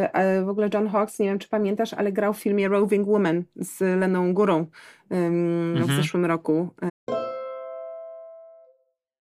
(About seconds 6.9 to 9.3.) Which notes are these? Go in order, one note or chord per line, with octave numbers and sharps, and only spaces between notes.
C5 E5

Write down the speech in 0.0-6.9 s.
y, w ogóle John Hawkes, nie wiem czy pamiętasz, ale grał w filmie Roving Woman z Leną Górą ym, w Mhm. zeszłym roku.